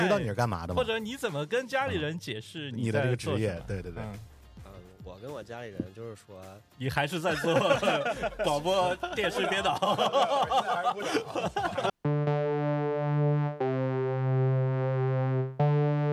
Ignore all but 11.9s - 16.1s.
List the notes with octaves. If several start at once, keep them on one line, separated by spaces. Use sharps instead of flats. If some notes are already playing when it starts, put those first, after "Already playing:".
D3
D3
C3
D3